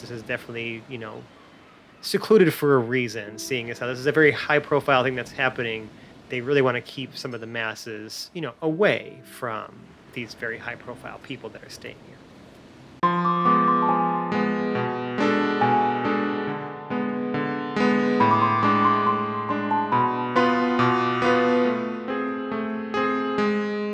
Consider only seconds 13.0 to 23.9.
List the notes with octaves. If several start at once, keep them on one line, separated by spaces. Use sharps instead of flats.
F3 C6
D6
G#3 B3 D6
C6
A5
F3 G#5
G#3 B3
B2
G#3 D4 A4
B2 G#5
G#3 D4 A4
D3
G#3 B3
D3
G#3 B3
A2 B5
D6
C6
G#3 D4 D6
C6
A2 C6
G#3 D4 C6
A5
B2 B5
B3 F4 B4 C6
B2 D6
B3 F4 B4
A3
C4 G#4
A3
C4 G#4
G#3